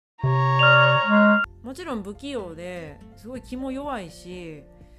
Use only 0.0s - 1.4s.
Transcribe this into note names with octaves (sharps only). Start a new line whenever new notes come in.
C3 C#5 A#5
D5 F6 F7
G#3